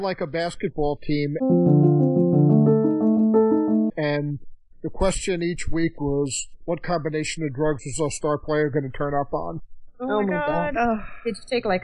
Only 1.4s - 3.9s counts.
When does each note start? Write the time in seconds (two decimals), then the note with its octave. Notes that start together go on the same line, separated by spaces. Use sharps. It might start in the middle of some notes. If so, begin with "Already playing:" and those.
Already playing: C4
1.49 F3
1.66 D3
1.83 F4
1.99 C4
2.16 F3
2.33 D3
2.49 A3
2.66 A4
2.84 D#4
3.01 A3
3.17 A3
3.34 A4
3.51 D#4
3.68 A3